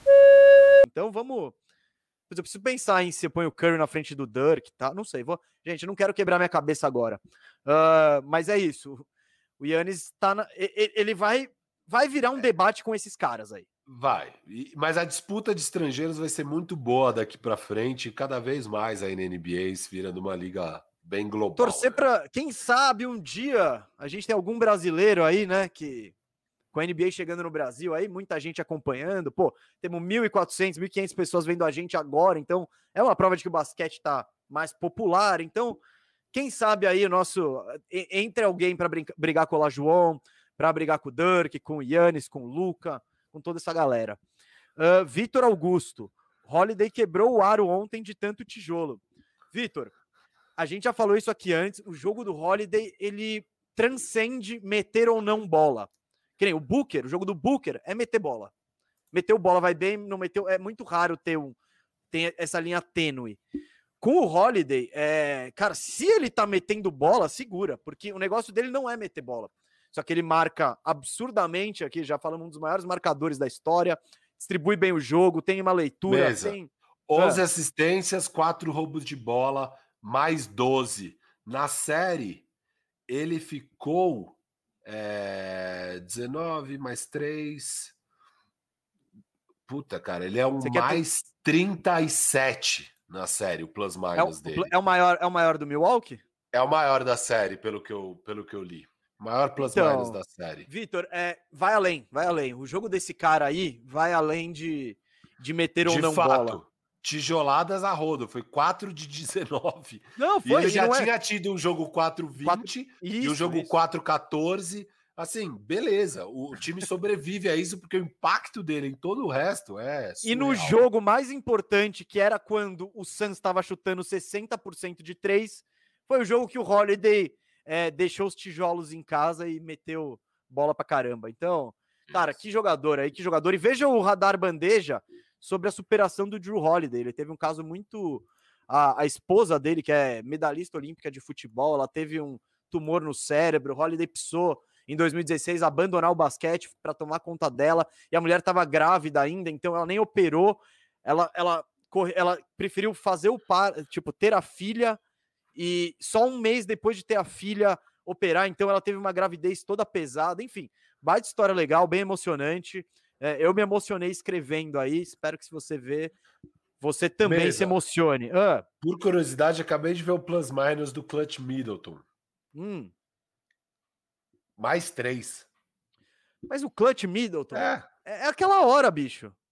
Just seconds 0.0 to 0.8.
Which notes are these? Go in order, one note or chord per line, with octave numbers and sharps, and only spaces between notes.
C#5